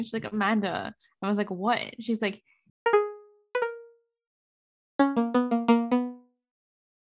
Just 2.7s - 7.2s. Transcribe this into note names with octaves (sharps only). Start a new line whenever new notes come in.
A#4
G#4
B4
A#4
C#4
A#3
B3
A#3
A#3
B3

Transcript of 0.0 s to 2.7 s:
She's like, Amanda. I was like, what? She's like,